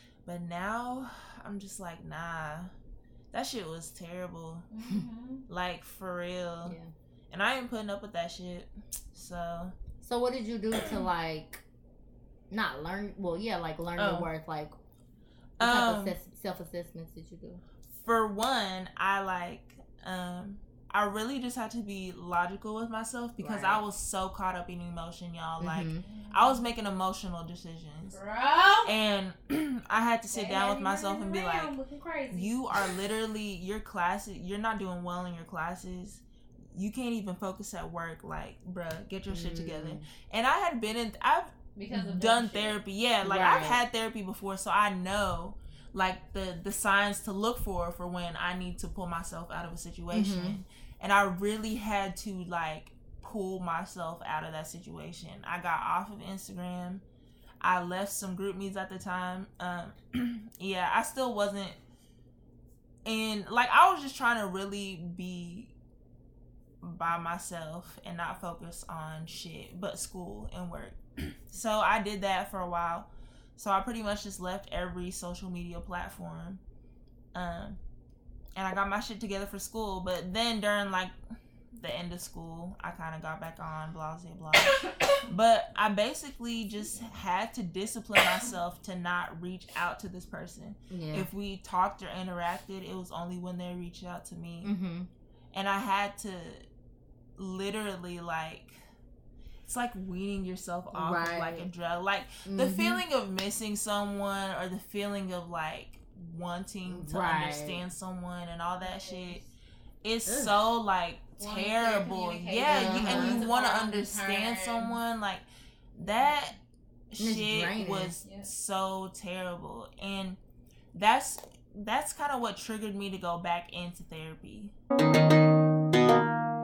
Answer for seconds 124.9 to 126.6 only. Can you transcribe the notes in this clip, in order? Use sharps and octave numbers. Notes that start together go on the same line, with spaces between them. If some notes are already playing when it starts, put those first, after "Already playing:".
Already playing: B3 C#4
D#3 D#4
D#3 D#4
D#3 D#4
B2 B3
A#3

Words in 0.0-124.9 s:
But now I'm just like, nah. That shit was terrible. Mm-hmm. Like for real. Yeah. And I ain't putting up with that shit. So So what did you do to like not learn? Well, yeah, like learn Oh. your worth. Like what type um of self assessments did you do? for one, I like um I really just had to be logical with myself because I was so caught up in emotion, y'all. Like Mhm. I was making emotional decisions. Bro. And I had to sit They down with myself and be like, crazy. you are literally your classes you're not doing well in your classes. You can't even focus at work. Like, bruh, get your shit together. Mm. And I had been in I've because of done that shit. therapy. Yeah, like I've had therapy before, so I know like the the signs to look for for when I need to pull myself out of a situation. Mhm. And I really had to like pull myself out of that situation. I got off of Instagram. I left some group meets at the time. Um yeah, I still wasn't and like I was just trying to really be by myself and not focus on shit but school and work. so I did that for a while. So I pretty much just left every social media platform. Um and I got my shit together for school, but then during like the end of school, I kind of got back on blah blah blah. but I basically just had to discipline myself to not reach out to this person. Yeah. If we talked or interacted, it was only when they reached out to me mm-hmm. and I had to literally like it's like weaning yourself off of like a drug. Like the Mhm. feeling of missing someone or the feeling of like wanting to Right. understand someone and all that shit It's Ugh. so like terrible. communication. Yeah, you, and you want to Far on the understand turn. someone like that shit draining. was Yeah. so terrible and that's that's kind of what triggered me to go back into therapy